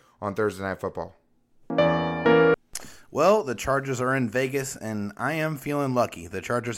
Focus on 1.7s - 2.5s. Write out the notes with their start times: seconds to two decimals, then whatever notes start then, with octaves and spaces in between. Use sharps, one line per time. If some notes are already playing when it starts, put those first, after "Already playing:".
Already playing: E3 A#3 C#4
1.78 E2 D5
2.25 E3 A#3 C#4 A#4